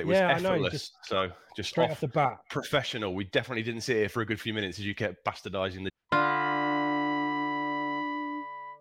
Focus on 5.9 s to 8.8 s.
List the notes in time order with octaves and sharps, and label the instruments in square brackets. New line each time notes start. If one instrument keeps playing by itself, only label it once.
[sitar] D3 [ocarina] D4 [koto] F4 [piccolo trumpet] B5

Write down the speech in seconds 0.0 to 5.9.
It was Yeah, know, effortless. just so just Straight off, off the bat. professional. We definitely didn't sit here for a good few minutes as you kept bastardizing the